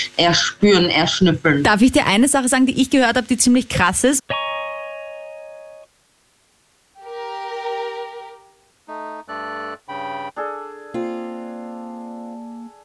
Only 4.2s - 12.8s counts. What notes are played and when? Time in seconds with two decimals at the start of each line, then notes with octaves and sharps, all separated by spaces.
4.30 C#5 D#5 G#5 A#5 C#6
7.02 G4 A#4
8.88 A3 D#4
9.28 G2 A3 A4 D5 F#6
9.88 G2 C#3 G5 B5
10.36 D4 G#4 A4
10.94 A#3 C4 F4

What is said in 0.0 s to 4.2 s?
erspüren, erschnüffeln. Darf ich dir eine Sache sagen, die ich gehört habe, die ziemlich krass ist?